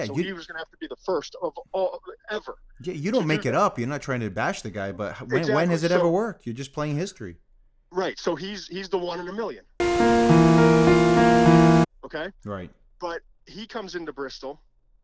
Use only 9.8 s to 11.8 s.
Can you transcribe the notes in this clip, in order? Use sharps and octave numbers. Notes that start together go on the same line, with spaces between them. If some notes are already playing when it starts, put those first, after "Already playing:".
Already playing: F4 A#4
A#3
E3
A#4
F4
A#3
E3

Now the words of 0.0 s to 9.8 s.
Yeah, so you- he was going to have to be the first of all ever. Yeah, you don't make it up. You're not trying to bash the guy, but when, when has it So- ever worked? You're just playing history. Right. So he's he's the one in a million.